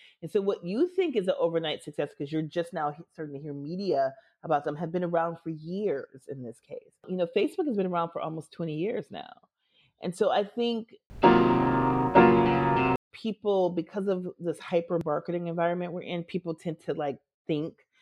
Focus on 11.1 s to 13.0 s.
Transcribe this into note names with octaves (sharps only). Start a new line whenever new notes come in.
C3 D#3 F#3 A#3 F4
C#3 F#3 A#3 F4
C#3
C3